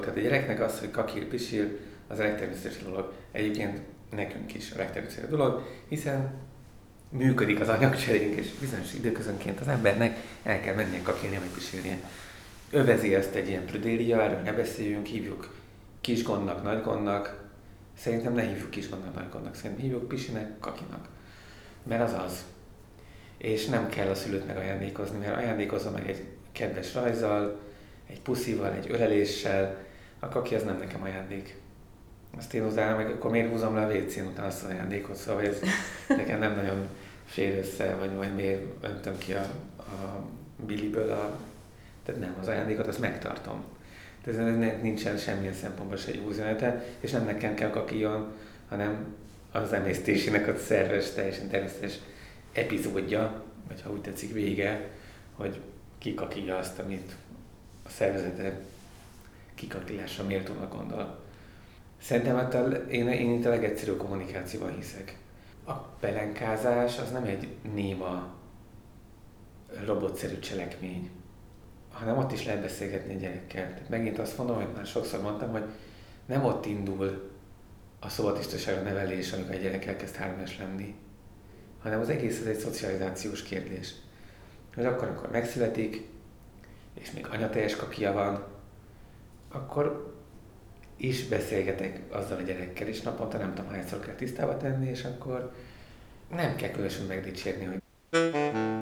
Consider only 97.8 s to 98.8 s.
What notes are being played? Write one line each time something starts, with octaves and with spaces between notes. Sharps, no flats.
E3
D3
A2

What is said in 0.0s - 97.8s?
Tehát a gyereknek az, hogy kakil, pisil, az a legtermészetesebb dolog. Egyébként nekünk is a legtermészetesebb dolog, hiszen működik az anyagcserénk, és bizonyos időközönként az embernek el kell mennie kakilni, vagy pisilnie. Övezi ezt egy ilyen prüdéria, erről ne beszéljünk, hívjuk kis gondnak, nagy gondnak. Szerintem ne hívjuk kis gondnak, nagy gondnak, szerintem hívjuk pisinek, kakinak. Mert az az. És nem kell a szülőt megajándékozni, mert ajándékozza meg egy kedves rajzzal, egy puszival, egy öleléssel, a kaki az nem nekem ajándék. Azt én utána meg, akkor miért húzom le a wc után azt az ajándékot, szóval ez nekem nem nagyon fér össze, vagy, vagy miért öntöm ki a, a biliből a... Tehát nem, az ajándékot azt megtartom. Tehát ez nincsen semmilyen szempontból se jó üzenete, és nem nekem kell kakiljon, hanem az emésztésének a szerves, teljesen természetes epizódja, vagy ha úgy tetszik vége, hogy kikakilja azt, amit a szervezete kikakilásra méltónak gondol. Szerintem hát a, én, én itt a legegyszerűbb kommunikációban hiszek. A pelenkázás az nem egy néma, robotszerű cselekmény, hanem ott is lehet beszélgetni a gyerekkel. Tehát megint azt mondom, hogy már sokszor mondtam, hogy nem ott indul a szobatisztaságra nevelés, amikor egy gyerek elkezd hármas lenni, hanem az egész ez egy szocializációs kérdés. Hogy akkor, amikor megszületik, és még anyateljes kakia van, akkor is beszélgetek azzal a gyerekkel, és naponta nem tudom hányszor kell tisztába tenni, és akkor nem kell különösen megdicsérni, hogy